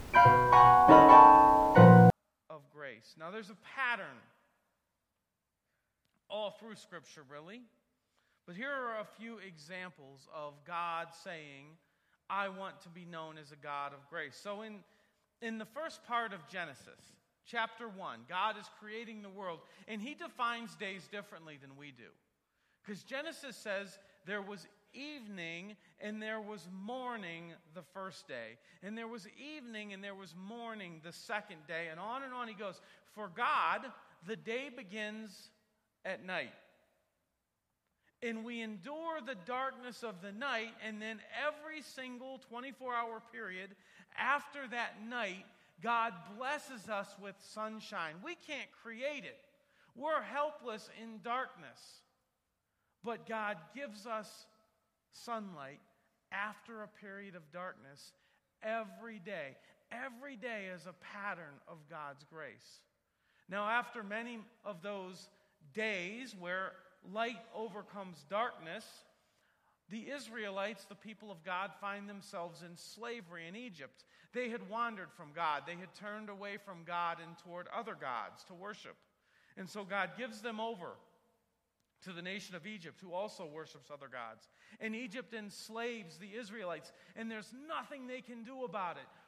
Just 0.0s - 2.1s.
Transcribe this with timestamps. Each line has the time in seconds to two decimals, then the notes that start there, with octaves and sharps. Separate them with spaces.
0.14 F5 B5 G6 D7
0.25 B2
0.52 F#5 G#5 A#5 B5 C#6
0.88 C#4 D#4 A4 A#4 D#5 B5
1.09 D#5 G5 A5 B5 C#6
1.75 A#2 F3 B4 F#5 A#5